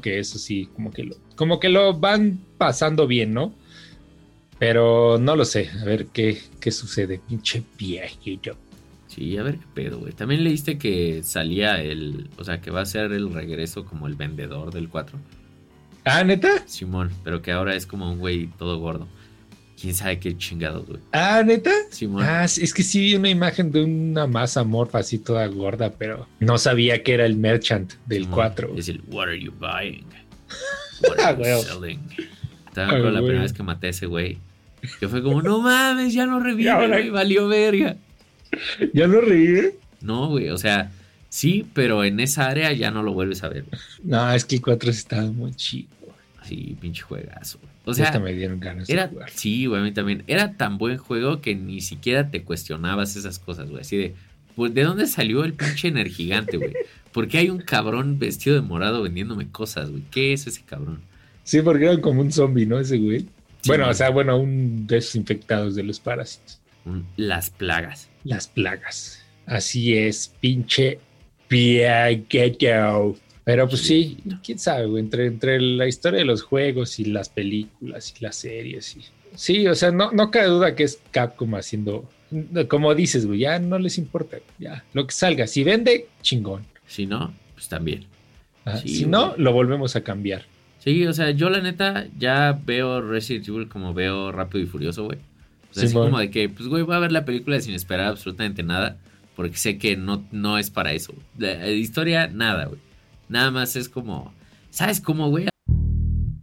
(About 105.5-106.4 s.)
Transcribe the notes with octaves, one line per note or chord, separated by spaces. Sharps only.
D#1